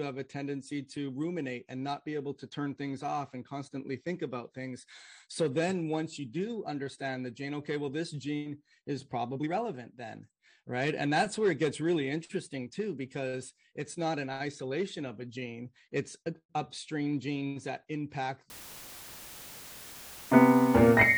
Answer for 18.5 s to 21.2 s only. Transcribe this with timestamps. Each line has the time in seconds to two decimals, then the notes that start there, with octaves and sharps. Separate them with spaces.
20.31 C3 B3
20.74 A#2 A#3
20.97 A#6 C7 C#7